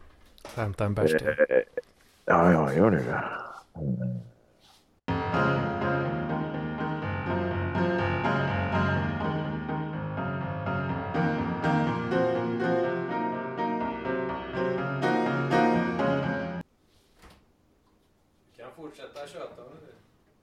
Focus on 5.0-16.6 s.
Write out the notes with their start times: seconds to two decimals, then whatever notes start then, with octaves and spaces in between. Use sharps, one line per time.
5.08 F1
5.32 F2 C#3 F3 G#3
5.56 F1
5.81 F2 C#3 F3 G#3
6.05 D#2
6.29 D#3 G#3
6.54 D#2
6.78 D#3 G#3
7.02 F#1
7.26 F#2 F3
7.51 F#1
7.75 F#2 F3
7.98 F#1
8.23 F#2 C#3 G#3
8.48 F#1
8.72 F#2 C#3 G#3
8.96 D#2
9.20 D#3 G#3
9.45 D#2
9.68 D#3 G#3
9.93 G#1
10.17 F#2 C#3
10.41 G#1
10.66 F#2 C#3
10.89 F1
11.14 F2 D#3 A#3
11.38 F1
11.62 F2 D#3 A#3
11.87 A#2
12.11 F3 C4 F#4
12.35 A#2
12.60 F3 C4 F#4
12.83 C3
13.08 F#3 A#3 D#4 A#4
13.32 C3
13.56 F#3 A#3 D#4 A#4
13.80 C2
14.04 C3 F#3 C4
14.29 C2
14.53 C3 F#3 C4
14.78 C#3
15.02 F3 A#3 D#4 F#4
15.26 C#3
15.50 F3 A#3 D#4 F#4
15.74 F2
15.99 C#3 G#3 C#4
16.23 F2